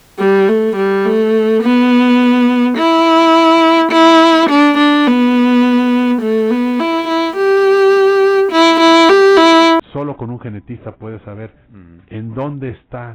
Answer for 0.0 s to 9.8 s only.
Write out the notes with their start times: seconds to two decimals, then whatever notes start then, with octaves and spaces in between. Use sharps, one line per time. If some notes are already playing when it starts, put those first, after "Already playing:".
0.19 G3
0.48 A3
0.76 G3
1.05 A3
1.63 B3
2.77 E4
3.92 E4
4.50 D4
4.78 D4
5.07 B3
6.22 A3
6.50 B3
6.79 E4
7.08 E4
7.36 G4
8.51 E4
8.80 E4
9.09 G4
9.37 E4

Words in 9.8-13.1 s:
solo con un genetista puede saber en dónde está